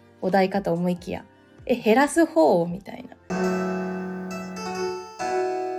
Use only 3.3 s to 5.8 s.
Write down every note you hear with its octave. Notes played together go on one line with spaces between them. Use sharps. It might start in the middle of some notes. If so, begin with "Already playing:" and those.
Already playing: F#2 C#3 E3 A3
E5
E5
A4
F#4
A4
B2 B3 E4